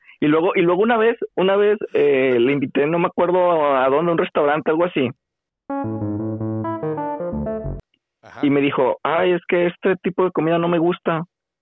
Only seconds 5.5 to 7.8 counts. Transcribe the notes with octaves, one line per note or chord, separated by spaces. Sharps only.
C#4
A2
G#2
A2
A2
E4
D#3
D4
F3
D2
A3
F#1